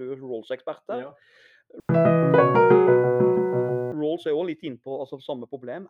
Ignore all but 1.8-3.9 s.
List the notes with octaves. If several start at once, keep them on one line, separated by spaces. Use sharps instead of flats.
E3
E5
E3 D#5
C#3
B4
B2 C#5
F#3 A#4
F#3 G#4
B2 B4
B2
F#3
F#3
B2
B2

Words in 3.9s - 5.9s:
Rolls er jo litt inne på altså, samme problem.